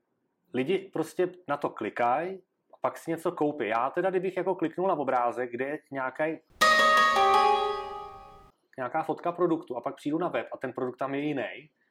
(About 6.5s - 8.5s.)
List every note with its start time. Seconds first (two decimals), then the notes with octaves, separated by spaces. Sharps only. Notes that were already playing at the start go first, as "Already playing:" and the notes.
6.61 C#5 D#5
6.79 C#5
6.97 C#5
7.16 G4
7.34 G#4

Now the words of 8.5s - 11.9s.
nějaká fotka produktu a pak přijdu na web a ten produkt tam je jiný,